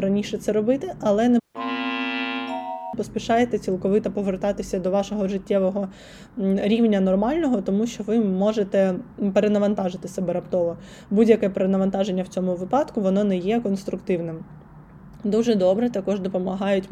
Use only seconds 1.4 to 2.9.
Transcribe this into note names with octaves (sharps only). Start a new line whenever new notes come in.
A#2 B3 C4
E5 F#5 A#5